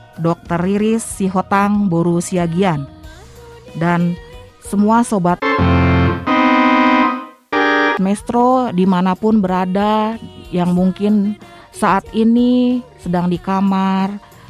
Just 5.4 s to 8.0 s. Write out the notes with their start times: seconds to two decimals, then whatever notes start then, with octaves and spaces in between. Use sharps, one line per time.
5.42 C#4 A4 C5
5.58 F2 A2 C3
6.27 B3 C4 D#4
7.53 D4 G4 G#4 A#4